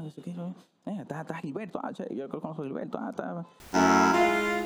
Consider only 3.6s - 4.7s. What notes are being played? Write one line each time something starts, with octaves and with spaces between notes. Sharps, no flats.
F#2 A3 E4
G#3 E4 F4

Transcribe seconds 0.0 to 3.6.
Ah, eh, está, está, Gilberto, ah, yo conozco a Gilberto, ah, está,